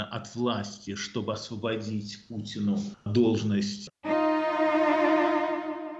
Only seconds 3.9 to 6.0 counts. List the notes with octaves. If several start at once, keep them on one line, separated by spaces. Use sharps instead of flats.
D#4 F4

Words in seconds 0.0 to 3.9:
от власти, чтобы освободить Путину должность